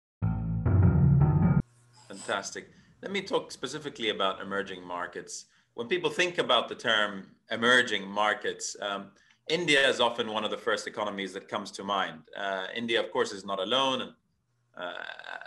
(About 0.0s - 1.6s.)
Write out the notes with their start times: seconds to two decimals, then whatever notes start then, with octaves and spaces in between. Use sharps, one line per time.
0.22 A1
0.66 F#2 A#2
0.82 D#2 C#3 F3 F#3
1.20 F#1 C#2 D3 D#3
1.42 C#3 F3 G#3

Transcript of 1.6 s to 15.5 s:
Fantastic. Let me talk specifically about emerging markets. When people think about the term emerging markets, um, India is often one of the first economies that comes to mind. Uh, India, of course, is not alone, and uh,